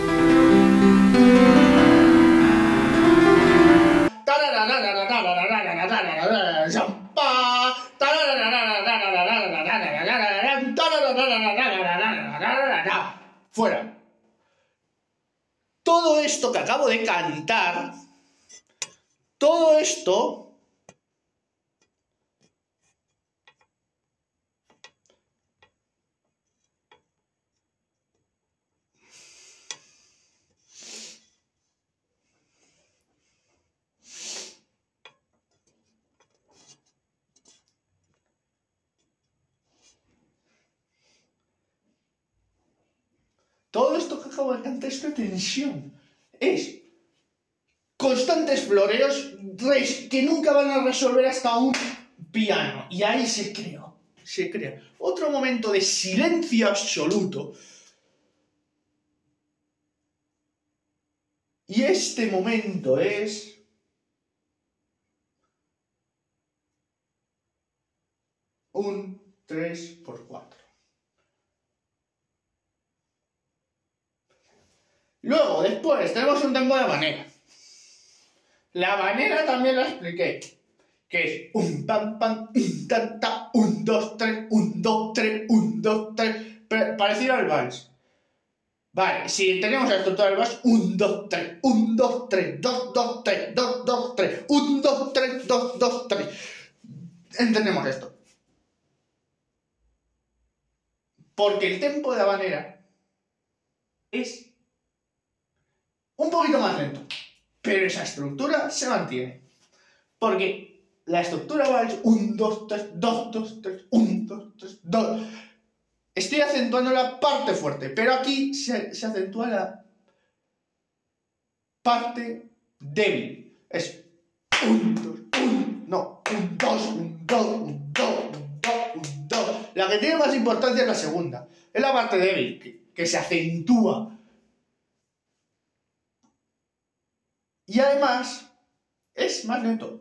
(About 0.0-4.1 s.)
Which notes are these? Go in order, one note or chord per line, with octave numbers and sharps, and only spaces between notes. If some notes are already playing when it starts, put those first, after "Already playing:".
Already playing: E3 G4
E4
C3
C4
G3
G3
G3 B3
C4
E2
D4
B1 E4
B1
D2
C3
E4
F3 F4
F4
G4
E2 E4
F4
E4
B1 D4